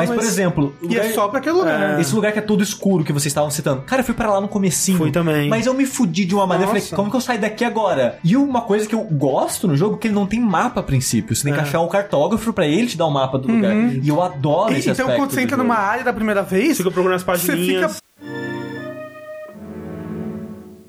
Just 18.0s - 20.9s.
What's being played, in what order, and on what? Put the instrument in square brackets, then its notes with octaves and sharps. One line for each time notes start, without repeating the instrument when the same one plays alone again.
[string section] G#2 C3 D4 F4 A#4 A6
D#5
F2 G#2 E3 F#3 A3